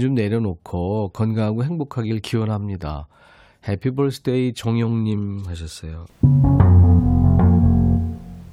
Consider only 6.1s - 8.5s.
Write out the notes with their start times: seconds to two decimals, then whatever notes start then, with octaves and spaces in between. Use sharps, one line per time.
6.23 C#3 B3
6.43 F1 C#4
6.63 F2 B3
6.82 F2 B3
7.02 F1
7.23 F1
7.42 F2 A#3
7.62 F1